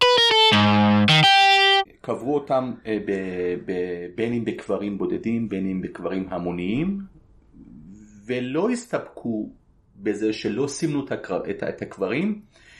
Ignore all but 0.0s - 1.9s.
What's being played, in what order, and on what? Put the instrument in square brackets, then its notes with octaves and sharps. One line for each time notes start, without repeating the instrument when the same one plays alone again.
[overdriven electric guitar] B4
A#4
A4
G#2
D#3
G4